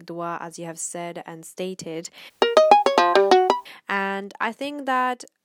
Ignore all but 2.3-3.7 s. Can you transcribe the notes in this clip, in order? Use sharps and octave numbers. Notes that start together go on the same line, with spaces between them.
A#4
D#5
G#5
C#5
F3
G3
F#4
B5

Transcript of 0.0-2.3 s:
dua, as you have said and stated.